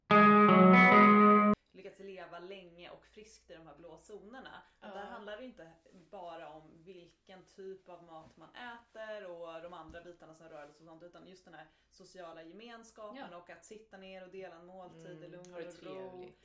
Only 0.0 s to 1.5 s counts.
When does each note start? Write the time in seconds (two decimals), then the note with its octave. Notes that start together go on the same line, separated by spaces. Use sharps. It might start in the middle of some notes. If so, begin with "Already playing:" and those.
0.11 G#3
0.49 F#3
0.73 B3
0.92 G#3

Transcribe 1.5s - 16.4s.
lyckats leva länge och friskt i de här blå zonerna. Ja. Där handlar det inte bara om vilken typ av mat man äter och de andra bitarna som rör sig och sånt utan just den här sociala gemenskapen ja. och att sitta ner och dela en måltid mm. i lugn och ro.